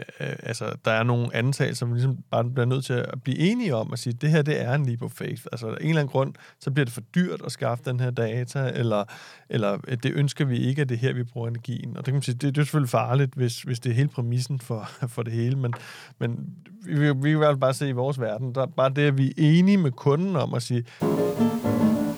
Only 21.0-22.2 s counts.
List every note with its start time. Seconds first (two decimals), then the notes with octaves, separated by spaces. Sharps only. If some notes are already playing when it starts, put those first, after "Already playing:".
21.01 D#3 E3 F#3 G#3 C#4 F4
21.17 F3 G#4 A#4 D5
21.36 D#3 A#3 A4
21.63 D#2 G#2 D4 A#4 B4 C#5
21.80 D#3 G3 A3
21.95 E2 D4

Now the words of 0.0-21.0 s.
øh, altså, der er nogle antagelser, som ligesom bare bliver nødt til at blive enige om at sige, det her, det er en leap of faith. Altså, af en eller anden grund, så bliver det for dyrt at skaffe den her data, eller, eller det ønsker vi ikke, at det her, vi bruger energien. Og det kan man sige, det, det er selvfølgelig farligt, hvis, hvis det er hele præmissen for, for det hele, men, men vi, vi, kan i bare se i vores verden, der er bare det, at vi er enige med kunden om at sige,